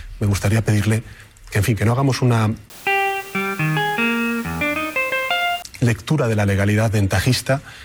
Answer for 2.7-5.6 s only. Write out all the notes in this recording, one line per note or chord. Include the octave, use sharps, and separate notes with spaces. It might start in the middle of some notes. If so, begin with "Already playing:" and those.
G4
G3
D#3
G#4
A#3
E2
D4
D#4
C5
C5
F5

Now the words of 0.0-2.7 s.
me gustaría pedirle que, en fin, que no hagamos una